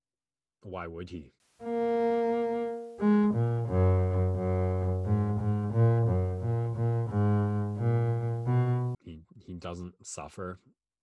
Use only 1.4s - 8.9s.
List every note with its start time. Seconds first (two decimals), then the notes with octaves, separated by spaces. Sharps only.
1.63 A#3
3.00 G#3
3.34 A#2
3.68 F#2
4.36 F#2
5.05 G#2
5.40 G#2
5.73 A#2
6.07 F#2
6.41 A#2
6.76 A#2
7.09 G#2
7.78 A#2
8.46 B2